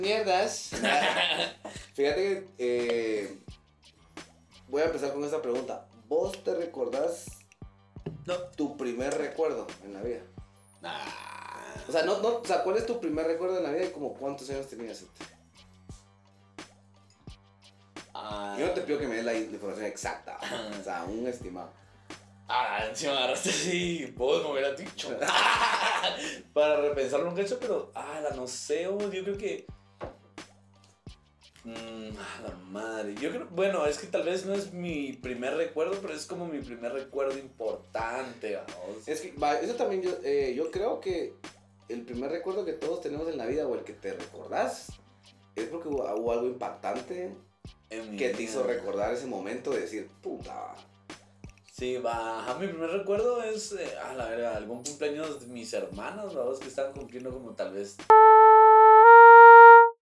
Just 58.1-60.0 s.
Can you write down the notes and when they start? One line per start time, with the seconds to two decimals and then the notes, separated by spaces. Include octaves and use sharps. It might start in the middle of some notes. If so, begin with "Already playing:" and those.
Already playing: A4
59.03 A#4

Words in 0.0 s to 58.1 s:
mierdas. Fíjate que eh, voy a empezar con esta pregunta. ¿Vos te recordás No. tu primer recuerdo en la vida? Nah. O sea, no, no, o sea, ¿cuál es tu primer recuerdo en la vida y como cuántos años tenías? Ah, Yo no te pido que me des la información exacta, o sea, un estimado. Ah, me agarraste así, vos me hubieras dicho. Para repensarlo un cacho, pero, ah, la no sé, vos, yo creo que. Mmm, ah, la madre. Yo creo, bueno, es que tal vez no es mi primer recuerdo, pero es como mi primer recuerdo importante, vamos. Es que, va, eso también yo, eh, yo creo que el primer recuerdo que todos tenemos en la vida o el que te recordás es porque hubo, hubo algo impactante En que te hizo recordar ese momento de decir, puta. Sí, va. Ajá, mi primer recuerdo es, eh, a la verga, algún cumpleaños de mis hermanos, vamos, que estaban cumpliendo como tal vez